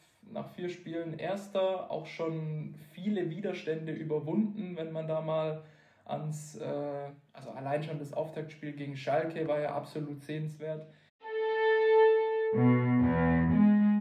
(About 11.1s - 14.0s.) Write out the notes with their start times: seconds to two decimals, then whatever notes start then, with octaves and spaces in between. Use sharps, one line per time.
11.26 A4
12.54 B2
13.00 E2
13.52 G#3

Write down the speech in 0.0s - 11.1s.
nach vier Spielen Erster, auch schon viele Widerstände überwunden, wenn man da mal ans, äh, also allein schon das Auftaktspiel gegen Schalke war ja absolut sehenswert.